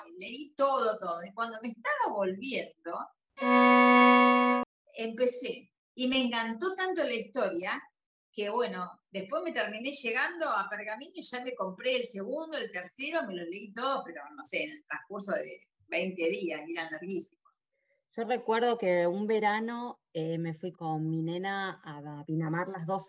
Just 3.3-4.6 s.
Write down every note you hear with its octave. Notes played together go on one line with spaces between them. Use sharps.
B3 C#5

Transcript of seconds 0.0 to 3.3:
leí todo, todo. Y cuando me estaba volviendo,